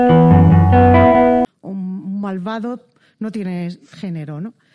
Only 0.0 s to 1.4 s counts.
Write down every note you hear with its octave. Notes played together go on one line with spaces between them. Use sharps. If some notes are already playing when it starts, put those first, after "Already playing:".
Already playing: B3
E3
F#2
F#2
B3
E4
B3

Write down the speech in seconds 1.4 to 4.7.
un malvado, no tiene género, ¿no?